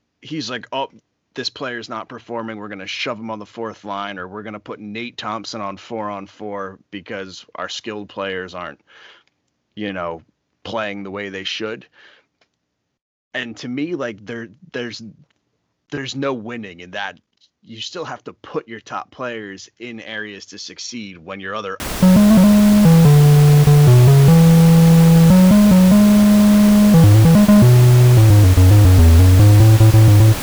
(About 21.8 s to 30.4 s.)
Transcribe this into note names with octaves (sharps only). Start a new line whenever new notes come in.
F#3
G#3
A3
F#3
G#3
E3
D3
D3
B2
C#3
E3
F#3
G#3
F#3
G#3
E3
G#2
A2
E3
G#3
G#3
B2
A2
G#2
F#2
F#2
G#2
F#2
E2
F#2
G#2
A2
A2
A2
G#2
A2